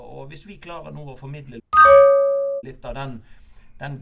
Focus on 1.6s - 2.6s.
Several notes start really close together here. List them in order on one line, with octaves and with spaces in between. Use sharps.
D#6 G6 D6 C#5